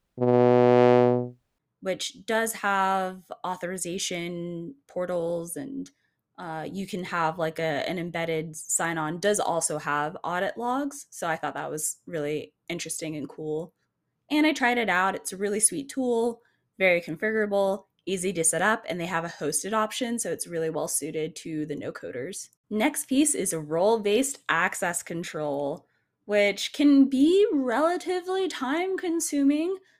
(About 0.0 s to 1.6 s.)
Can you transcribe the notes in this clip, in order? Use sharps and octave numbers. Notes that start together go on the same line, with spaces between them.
B2